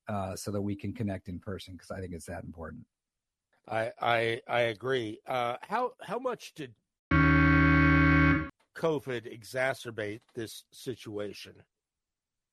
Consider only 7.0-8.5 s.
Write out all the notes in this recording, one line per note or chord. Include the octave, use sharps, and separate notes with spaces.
D#2 C#4